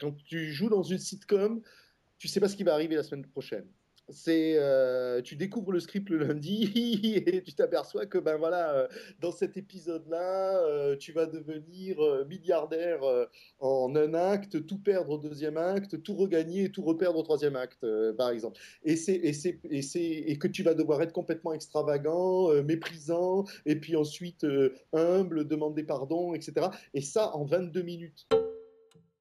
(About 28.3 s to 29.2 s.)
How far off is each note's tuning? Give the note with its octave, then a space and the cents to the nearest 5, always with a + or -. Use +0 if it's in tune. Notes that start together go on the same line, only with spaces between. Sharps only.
C4 +0 A4 +30